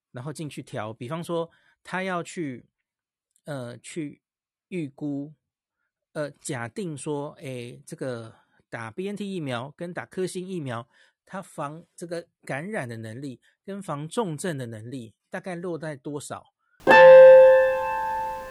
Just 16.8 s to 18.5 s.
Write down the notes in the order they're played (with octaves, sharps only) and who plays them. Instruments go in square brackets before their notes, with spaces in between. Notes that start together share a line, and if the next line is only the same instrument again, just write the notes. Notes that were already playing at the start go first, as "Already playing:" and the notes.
[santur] C5 G#5 A5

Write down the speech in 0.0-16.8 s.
然后进去调。比方说，他要去呃去预估，呃，假定说，诶，这个 打 BNT 疫苗跟打科兴疫苗，它防这个感染的能力跟防重症的能力大概落在多少？